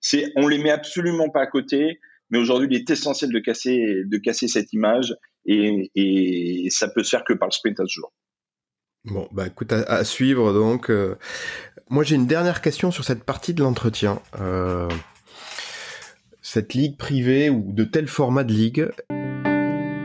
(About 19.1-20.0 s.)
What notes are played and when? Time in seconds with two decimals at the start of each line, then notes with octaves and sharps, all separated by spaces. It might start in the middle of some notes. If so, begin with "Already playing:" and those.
Already playing: C3 G3 D4
19.23 C3
19.45 G3 D4
19.68 D#3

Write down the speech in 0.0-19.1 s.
on les met absolument pas à côté, mais aujourd'hui il est essentiel de casser de casser cette image et, et ça peut se faire que par le sprint à ce jour. Bon, bah écoute, à, suivre donc. Euh, moi, j'ai une dernière question sur cette partie de l'entretien. Euh, cette ligue privée ou de tel format de ligue,